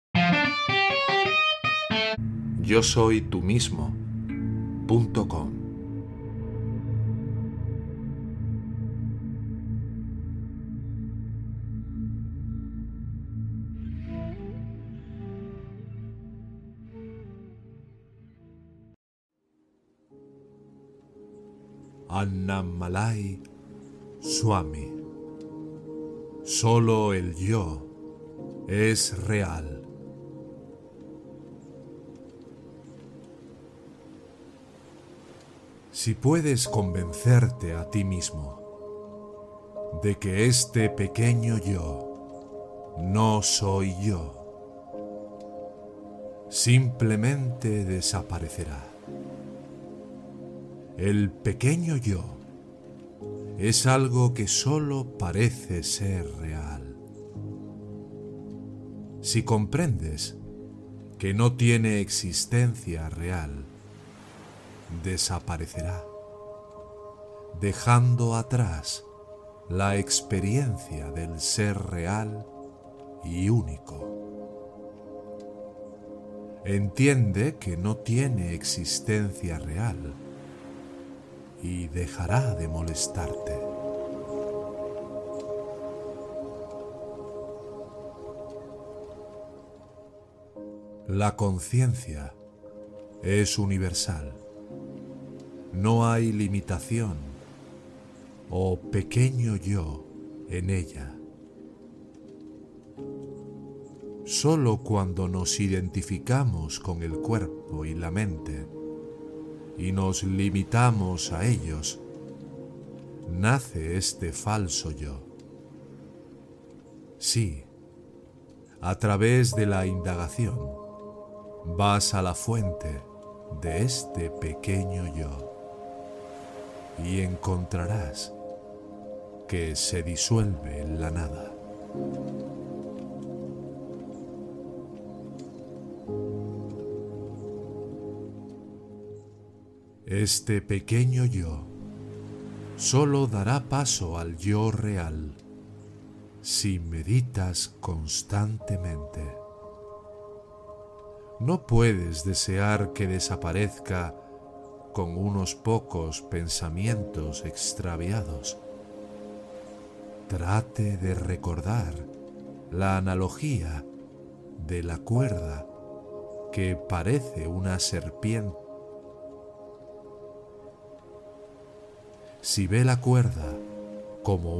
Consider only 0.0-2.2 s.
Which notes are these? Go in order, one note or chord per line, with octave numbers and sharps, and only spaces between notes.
F3
D4
D5
G4
C#5
G4
D#5
D#5
A3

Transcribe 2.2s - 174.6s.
yo soy tú mismo. Annamalai Swami. Solo el yo es real. Si puedes convencerte a ti mismo de que este pequeño yo no soy yo, simplemente desaparecerá. El pequeño yo es algo que solo parece ser real. Si comprendes que no tiene existencia real, desaparecerá, dejando atrás la experiencia del ser real y único. Entiende que no tiene existencia real y dejará de molestarte. La conciencia es universal. No hay limitación o pequeño yo en ella. Solo cuando nos identificamos con el cuerpo y la mente y nos limitamos a ellos, nace este falso yo. Sí, a través de la indagación vas a la fuente de este pequeño yo y encontrarás que se disuelve en la nada. Este pequeño yo solo dará paso al yo real si meditas constantemente. No puedes desear que desaparezca con unos pocos pensamientos extraviados. Trate de recordar la analogía de la cuerda que parece una serpiente. Si ve la cuerda como